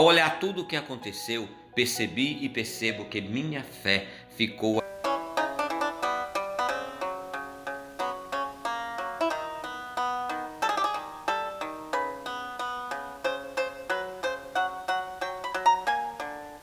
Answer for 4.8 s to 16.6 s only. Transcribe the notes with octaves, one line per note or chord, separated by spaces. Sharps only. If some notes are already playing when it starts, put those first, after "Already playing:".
Already playing: G3
E3 C#4
C#3 D#4
D4
E3
D4
G3 B3
G3
B3
C#3 C4
F#3
C#3
C#3
F#3 B3
C#3 C#4
A#3
F#3
E4
D#3 D#4
B3
B3
D#3
G3 A4
G#4
G4
G#4
D#3
G3 A4
D#3
C#3 B4
B3
B3
C#3
C#3 C5
C#3 C5
F#3 B4
C#3 C5
F#3 F#5
F#3 F#5
F#3 G5
B5
F#3
A#5
A#3 G#5
D3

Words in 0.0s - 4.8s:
olhar tudo o que aconteceu, percebi e percebo que minha fé ficou